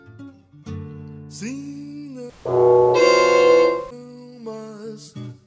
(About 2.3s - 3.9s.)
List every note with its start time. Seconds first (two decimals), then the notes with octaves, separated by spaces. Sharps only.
2.46 C#2 F#2 B2
2.94 B2 E3 F4 C5 C#5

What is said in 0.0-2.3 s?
Sim,